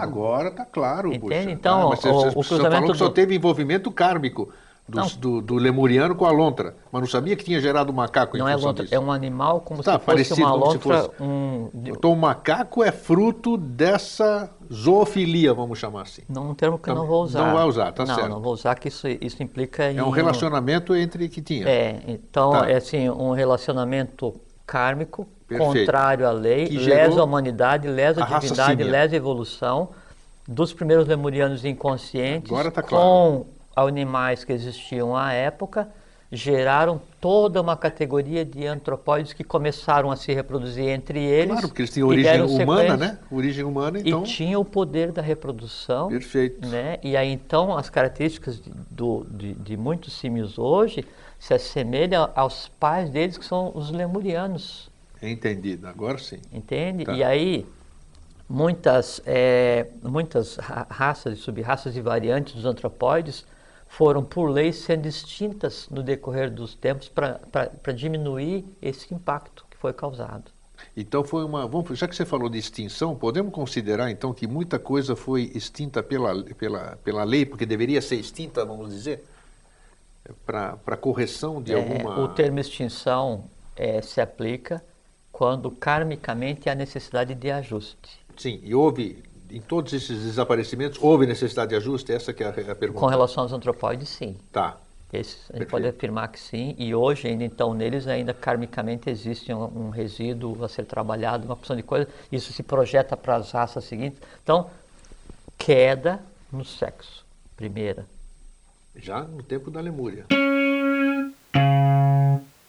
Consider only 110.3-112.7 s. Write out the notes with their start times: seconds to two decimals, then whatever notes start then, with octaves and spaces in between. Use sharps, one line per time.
110.31 C#4
111.55 C#3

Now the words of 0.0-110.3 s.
agora tá claro. Entende? puxa. Então, Ah, mas você, o- você o cruzamento falou que só teve envolvimento kármico dos- Não. do, do lemuriano com a lontra, mas não sabia que tinha gerado um macaco em Não é lontra, disso. é um animal como Tá, se fosse uma lontra. fosse. Um, Então o macaco é fruto dessa zoofilia, vamos chamar assim. não um termo que eu Tá, não vou usar. não vai usar, tá não, certo. Não, vou usar que isso, isso implica em É um relacionamento entre que tinha. É, então Tá. é assim, um relacionamento kármico, Perfeito. contrário à lei, Que lesa gerou a humanidade, lesa a divindade, lesa a evolução dos primeiros lemurianos inconscientes tá com animais que existiam à época, geraram toda uma categoria de antropóides que começaram a se reproduzir entre eles. Claro, porque eles tinham origem humana, né? Origem humana, então. E tinham o poder da reprodução. Perfeito. Né? E aí então as características de, do- de, de muitos símios hoje se assemelham aos pais deles que são os lemurianos, Entendido, agora sim. entende? Tá. E aí muitas, eh, muitas ra- raças e sub-raças e variantes dos antropóides foram por lei sendo extintas no decorrer dos tempos para diminuir esse impacto que foi causado. Então foi uma. Vamos, já que você falou de extinção, podemos considerar então que muita coisa foi extinta pela, pela, pela lei, porque deveria ser extinta, vamos dizer, para correção de É, alguma. O termo extinção eh, se aplica quando karmicamente há necessidade de ajuste. Sim, e houve, em todos esses desaparecimentos, houve necessidade de ajuste? Essa que é a, pergunta. Com relação aos antropóides, sim. Tá. A gente Perfeito. pode afirmar que sim, e hoje ainda então neles ainda karmicamente existe um, um resíduo a ser trabalhado, uma porção de coisas, isso se projeta para as raças seguintes. Então, queda no sexo, primeira. Já no tempo da Lemúria.